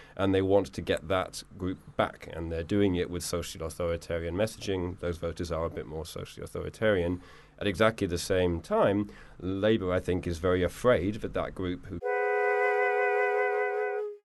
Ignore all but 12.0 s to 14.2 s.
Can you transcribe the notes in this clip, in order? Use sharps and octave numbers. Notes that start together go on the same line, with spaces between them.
G#4 B4 C5 F#5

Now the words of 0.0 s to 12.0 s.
And they want to get that group back, and they're doing it with social authoritarian messaging. Those voters are a bit more socially authoritarian. At exactly the same time, Labour, I think, is very afraid that that group who